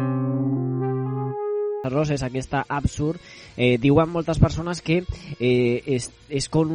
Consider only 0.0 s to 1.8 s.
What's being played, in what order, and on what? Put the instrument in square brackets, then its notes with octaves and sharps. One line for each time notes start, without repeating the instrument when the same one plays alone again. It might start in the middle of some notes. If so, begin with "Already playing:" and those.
Already playing: [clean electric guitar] C3 [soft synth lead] C#4
[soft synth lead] F4
G4
G#4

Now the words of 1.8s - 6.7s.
N' Roses, aquesta Absurd, eh, diuen moltes persones que eh, és, és com